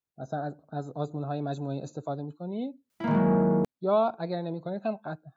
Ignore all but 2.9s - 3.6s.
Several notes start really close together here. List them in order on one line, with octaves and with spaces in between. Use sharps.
E4 A#3 D#3 G#3 F#3